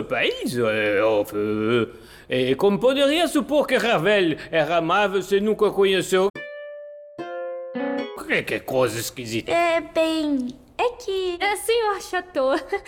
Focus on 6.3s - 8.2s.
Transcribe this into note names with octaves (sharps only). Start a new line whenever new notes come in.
D5
F4 C5
B3 C#4
G#4 B4 C#6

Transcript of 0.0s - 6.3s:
país. E como poderia supor que Ravel era amável se nunca conheceu?